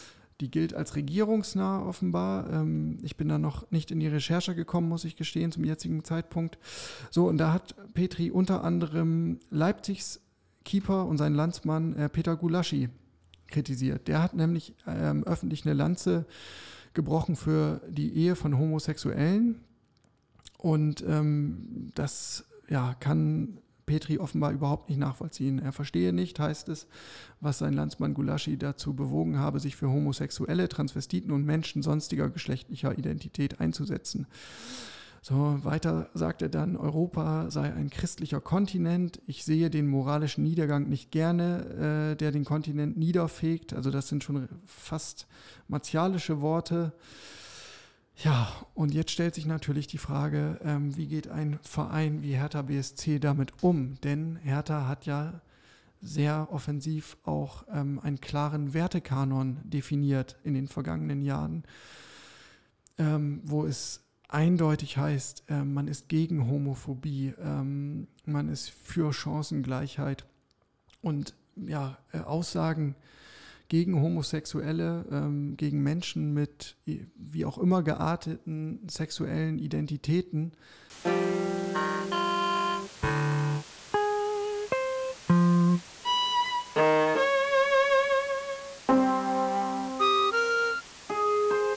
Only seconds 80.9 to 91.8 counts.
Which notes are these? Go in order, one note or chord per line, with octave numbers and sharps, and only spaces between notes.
F3 G3 G4
D#3
F4
A2 D3
G#4
C5
F3
B5
D#3
C#5
G3 C4
G4 D#6
A#4 F6
G#4
C5